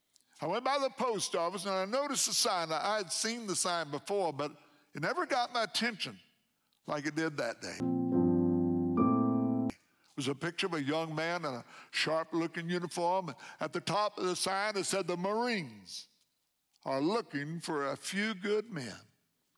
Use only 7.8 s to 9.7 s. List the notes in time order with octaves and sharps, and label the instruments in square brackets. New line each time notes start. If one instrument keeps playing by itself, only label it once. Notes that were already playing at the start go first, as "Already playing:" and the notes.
Already playing: [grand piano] A#2 F3 C4
G2 F3 C4
A#2 A3 C4 E4 D6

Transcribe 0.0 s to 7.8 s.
I went by the post office and I noticed a sign. I had seen the sign before, but it never got my attention like it did that day.